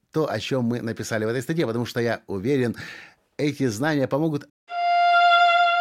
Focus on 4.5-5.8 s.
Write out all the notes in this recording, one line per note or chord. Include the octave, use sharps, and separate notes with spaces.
F5